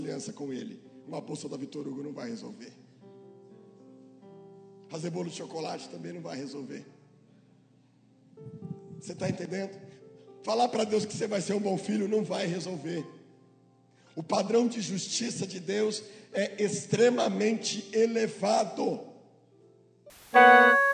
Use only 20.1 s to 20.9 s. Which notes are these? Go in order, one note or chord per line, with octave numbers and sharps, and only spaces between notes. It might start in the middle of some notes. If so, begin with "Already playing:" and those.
A#3 B3 C#5 F#5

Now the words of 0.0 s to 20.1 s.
aliança com Ele, uma bolsa da Vitor Hugo não vai resolver. Fazer bolo de chocolate também não vai resolver. Você está entendendo? Falar para Deus que você vai ser um bom filho não vai resolver. O padrão de justiça de Deus é extremamente elevado.